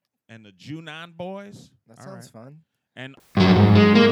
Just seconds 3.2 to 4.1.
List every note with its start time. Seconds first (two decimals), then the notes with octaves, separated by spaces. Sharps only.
3.37 G2 F#3
3.56 G#2
3.75 G#3
3.95 A#3